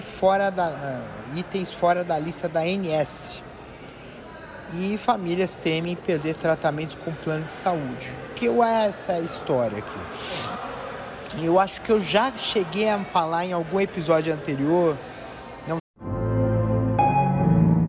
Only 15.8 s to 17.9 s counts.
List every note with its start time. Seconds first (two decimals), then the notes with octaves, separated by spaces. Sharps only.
16.00 A1 F2 A2 F3 C4
16.99 C#3 F#3 G#5
17.34 A1 D#2 E3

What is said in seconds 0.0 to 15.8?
fora da, uh, itens fora da lista da ANS. E famílias temem perder tratamentos com plano de saúde. Que é essa história aqui? Eu acho que eu já cheguei a falar em algum episódio anterior, não